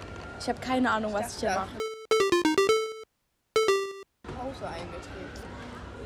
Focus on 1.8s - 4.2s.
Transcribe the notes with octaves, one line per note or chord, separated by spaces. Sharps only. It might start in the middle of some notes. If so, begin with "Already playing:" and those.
Already playing: A4
A4
G4
F4
D#4
G4
A4
A4
G4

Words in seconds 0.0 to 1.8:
Ich habe keine Ahnung, was ich hier mache.